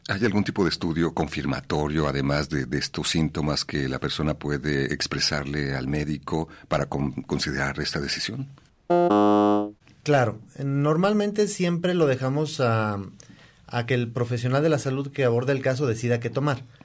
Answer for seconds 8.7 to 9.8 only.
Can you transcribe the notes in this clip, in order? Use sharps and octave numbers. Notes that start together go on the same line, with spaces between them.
F3
G#2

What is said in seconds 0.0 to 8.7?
¿Hay algún tipo de estudio confirmatorio, además de, estos síntomas, que la persona puede expresarle al médico para considerar esta decisión?